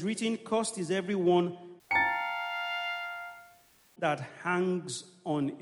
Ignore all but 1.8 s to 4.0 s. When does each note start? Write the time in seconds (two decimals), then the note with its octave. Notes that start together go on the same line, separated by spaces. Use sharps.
1.91 F5 G5 A5 A#5 A6 C#7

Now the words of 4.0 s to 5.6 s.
that hangs on